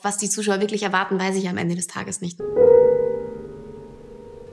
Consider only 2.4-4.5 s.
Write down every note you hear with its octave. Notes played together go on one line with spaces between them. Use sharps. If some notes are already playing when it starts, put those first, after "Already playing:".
Already playing: G#4
B4
A#4